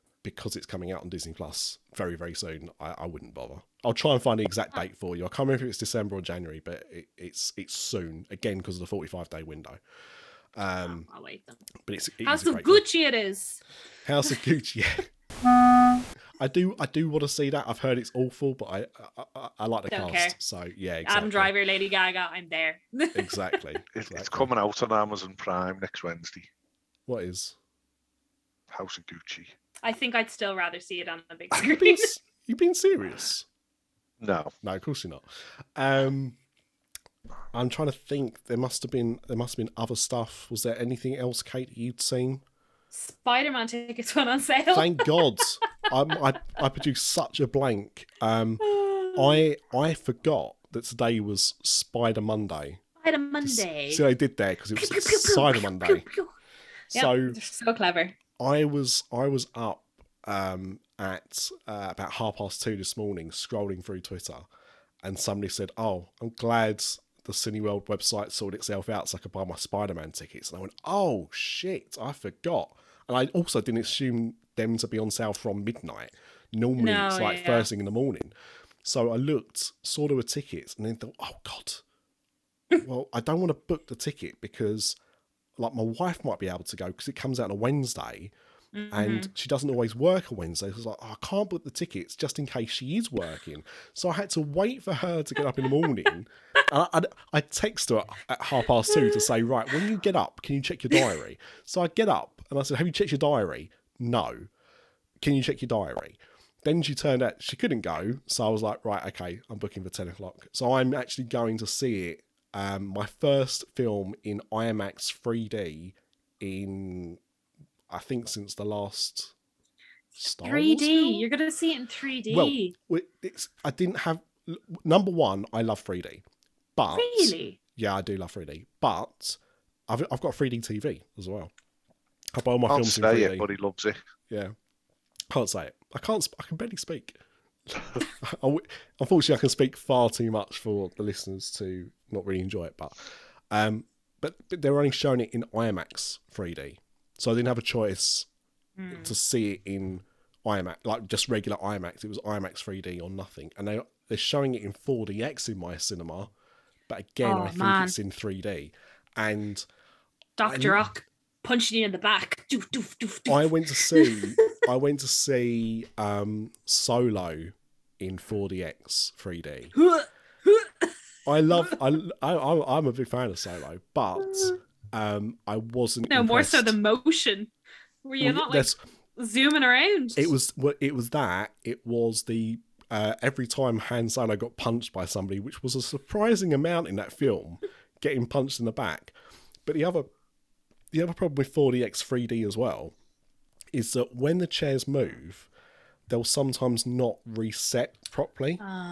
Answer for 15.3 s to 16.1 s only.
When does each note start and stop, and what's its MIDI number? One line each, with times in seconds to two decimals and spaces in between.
15.44 15.97 59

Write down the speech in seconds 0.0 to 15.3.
because it's coming out on Disney Plus very, very soon, I, I wouldn't bother. I'll try and find the exact date for you. I can't remember if it's December or January, but it, it's it's soon again because of the forty-five day window. Um, I'll wait then. but it's it is House of great film. Gucci it is. House of Gucci. Yeah,